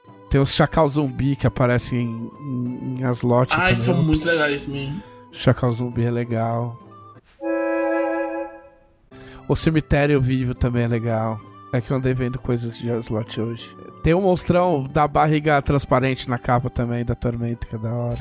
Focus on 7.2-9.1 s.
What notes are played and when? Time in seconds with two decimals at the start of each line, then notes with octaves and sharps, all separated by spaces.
7.41 E4 C5 C#5 G#5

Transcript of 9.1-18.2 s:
O cemitério vivo também é legal. É que eu andei vendo coisas de Aslot hoje. Tem um monstrão da barriga transparente na capa também, da tormenta, que é da hora.